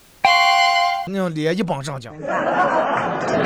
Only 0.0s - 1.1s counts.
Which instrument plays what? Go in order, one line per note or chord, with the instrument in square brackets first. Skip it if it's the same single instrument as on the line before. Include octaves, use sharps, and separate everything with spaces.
[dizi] F5 [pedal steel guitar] G5 C#6 [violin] C6 F#6